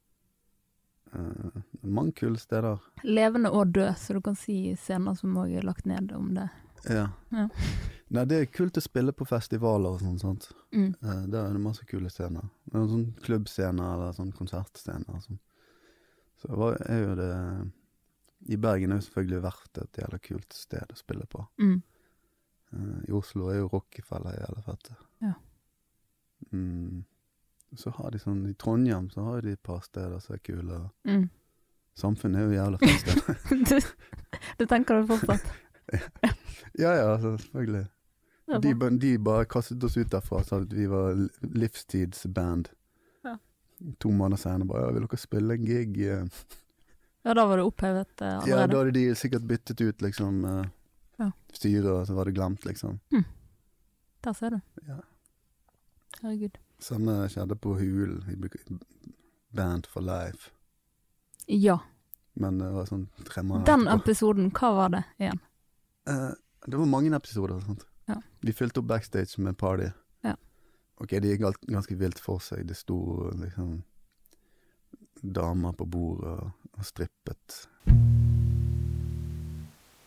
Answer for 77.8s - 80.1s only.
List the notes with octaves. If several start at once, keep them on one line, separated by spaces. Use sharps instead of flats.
D#2 A#2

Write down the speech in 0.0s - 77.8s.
uh, mange kule steder. Levende og død, så du kan si scener som òg er lagt ned om det. Ja. Ja. Nei, det er kult å spille på festivaler og sånn, sant. Mm. Uh, der er det masse kule scener. Sånn klubbscener eller sånn konsertscener og sånn. Så det var- er jo det I Bergen er jo selvfølgelig Verft et jævla kult sted å spille på. Mm. Uh, I Oslo er jo Rockefeller jævla fett. Ja. Mm. Så har de sånn I Trondheim så har de et par steder som er kule. Mm. Samfunnet er jo jævla fint sted. du, du tenker det fortsatt? ja ja, altså, selvfølgelig. De, de bare kastet oss ut derfra sa at vi var livstidsband. To måneder senere bare 'Vil dere spille en gig?' eh?» Ja, da var det opphevet allerede. Ja, da hadde de sikkert byttet ut liksom uh, Ja. styret, og så var det glemt, liksom. Der ser du. Ja. Herregud. Samme skjedde på Hul, Band for life. Ja. Men det var sånn tre måneder Den etterpå. episoden, hva var det igjen? Uh, det var mange episoder. Sant? Ja. Vi fylte opp backstage med party. Ja. Ok, det gikk alt, ganske vilt for seg. Det sto liksom damer på bordet og, og strippet.